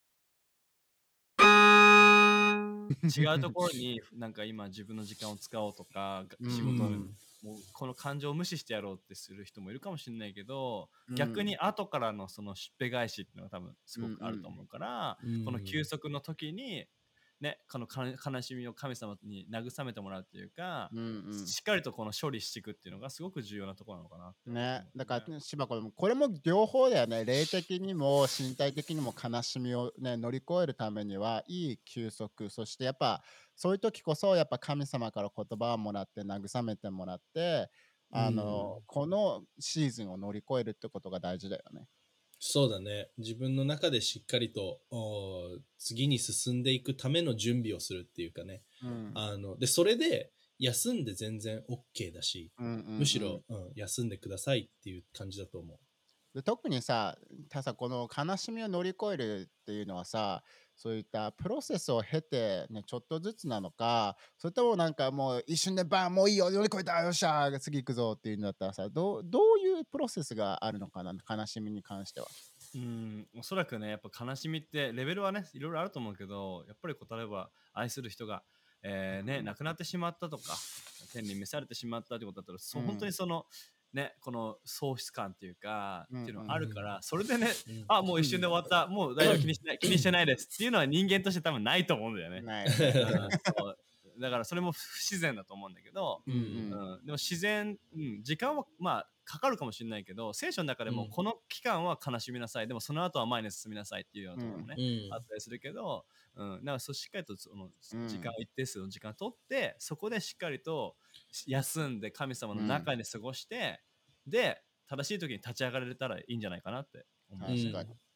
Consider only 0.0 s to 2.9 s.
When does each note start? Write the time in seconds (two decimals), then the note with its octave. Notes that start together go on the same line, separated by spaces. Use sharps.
1.39 G#3 D#6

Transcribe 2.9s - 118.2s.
違うところに なんか今自分の時間を使おうとかうん。仕事をうんもうこの感情を無視してやろうってする人もいるかもしれないけど、うん。逆に後からのそのしっぺ返しっていうのが多分すごくあると思うから、うん。この休息の時にねこのか悲しみを神様に慰めてもらうっていうか、うんしっかりとこの処理していくっていうのがすごく重要なところなのかなってうん。思うね、だから、芝子これも両方だよね。霊的にも身体的にも悲しみを、ね、乗り越えるためにはいい休息、そしてやっぱそういう時こそやっぱ神様から言葉をもらって慰めてもらって、あの、このシーズンを乗り越えるってことが大事だよね。そうだね。自分の中でしっかりと次に進んでいくための準備をするっていうかね。うんあので、それで休んで全然 OK だし、うんうんうんむしろ、うん、休んでくださいっていう感じだと思 で特にさたださこの悲しみを乗り越えるっていうのはさそういったプロセスを経て、ね、ちょっとずつなのかそれともなんかもう一瞬でバンもういいよ乗り越えたよっしゃ次行くぞっていうんだったらさどうどういうプロセスがあるのかな悲しみに関しては。うん、おそらくね、やっぱ悲しみって、レベルはね、いろいろあると思うけど、やっぱりこう、例えば、愛する人が、えーね、亡くなってしまったとか、天に召されてしまったってことだったら、そううん本当にその、ね、この喪失感っていうか、うんっていうのがあるから、それでね、あ、もう一瞬で終わった、もう大丈夫、気にしない、気にしてないです。っていうのは人間として多分ないと思うんだよね。ない。だからそれも不自然だと思うんだけど、ううん。んうん、でも自然、うん、時間はまあかかるかもしれないけど聖書の中でうん。もこの期間は悲しみなさい、でもその後は前に進みなさいっていうようなところもね、うん。あったりするけど、うん、だからそうしっかりとそのうん。時間を一定数の時間を取って、そこでしっかりと休んで神様の中に過ごして、で正しい時に立ち上がれたらいいんじゃないかなって思う、確かに。